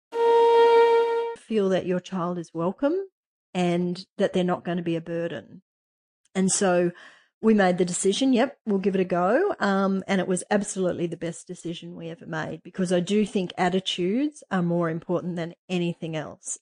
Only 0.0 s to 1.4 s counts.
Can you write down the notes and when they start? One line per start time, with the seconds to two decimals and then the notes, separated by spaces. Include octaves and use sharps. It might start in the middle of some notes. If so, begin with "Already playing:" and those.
0.17 A#4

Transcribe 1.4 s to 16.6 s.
feel that your child is welcome and that they're not going to be a burden. And so we made the decision, yep, we'll give it a go. Um, and it was absolutely the best decision we ever made because I do think attitudes are more important than anything else.